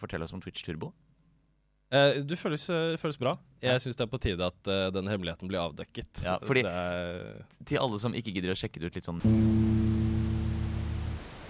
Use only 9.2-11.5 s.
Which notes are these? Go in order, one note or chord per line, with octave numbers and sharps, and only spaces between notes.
D#1 A2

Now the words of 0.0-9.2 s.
å fortelle oss om Twitch Turbo? Eh, du føles, eh, føles bra. Jeg syns det er på tide at uh, den hemmeligheten blir avdekket. Ja, fordi- det er, Til alle som ikke gidder å sjekke det ut litt sånn